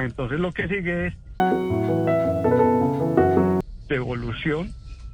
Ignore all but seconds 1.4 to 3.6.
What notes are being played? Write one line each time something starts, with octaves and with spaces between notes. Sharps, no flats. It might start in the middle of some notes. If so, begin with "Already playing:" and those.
Already playing: F#3 F#5
F#3
A2
E3
E3 E5
F#2
B2 A4
B4
B2 A4
C#3
E3
F#2 F#4
F#3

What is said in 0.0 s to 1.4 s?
Entonces lo que sigue es